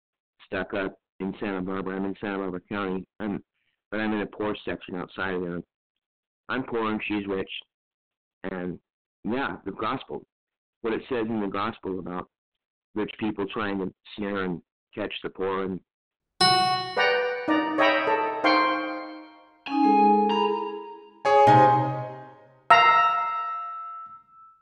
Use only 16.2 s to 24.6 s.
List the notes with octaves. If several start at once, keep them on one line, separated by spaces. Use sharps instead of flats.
F#4
B4 D5 F#5 G5 A#5
D#4 D5 A#5
C#5 D#5 E5 G5 A#5 B5
A4
D#4 C5 F5 G5 C6 C#6
C#4 D#4 G#5
G#3 G#4 A4
E4 G#4 A#5 B5
G#4 C#5 G#5
C3 D#4 D#5 G#5
F5 A#5 E6